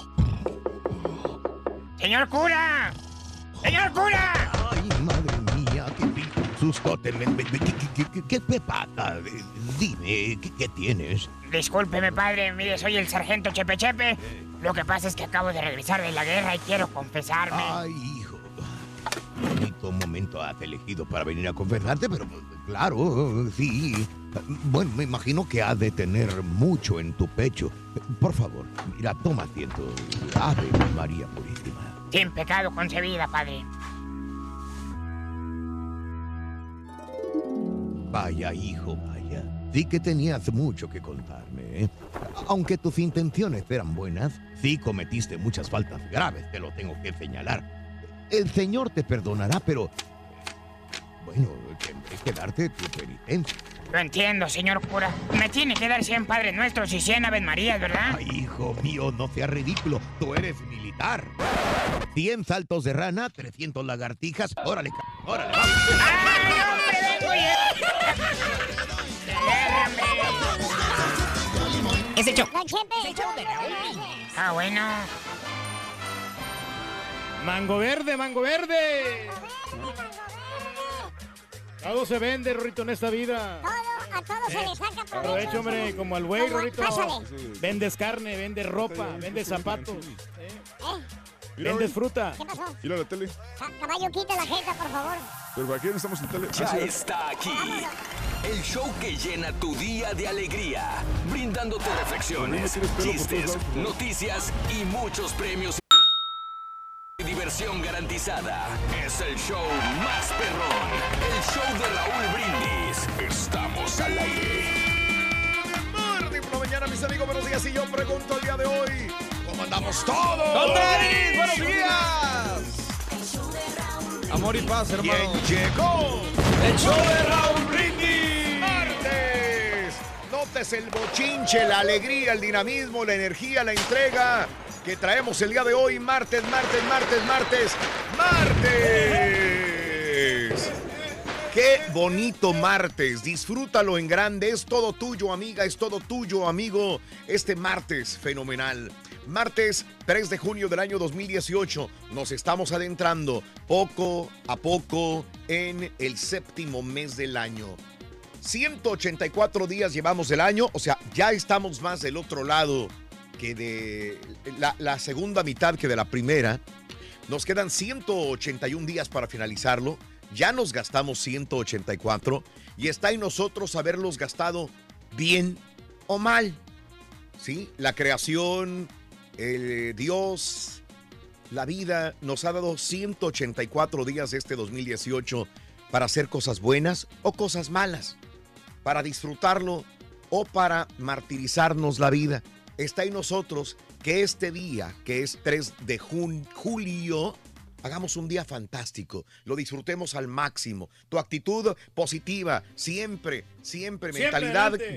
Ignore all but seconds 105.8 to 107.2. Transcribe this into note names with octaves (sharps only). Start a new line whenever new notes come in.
E6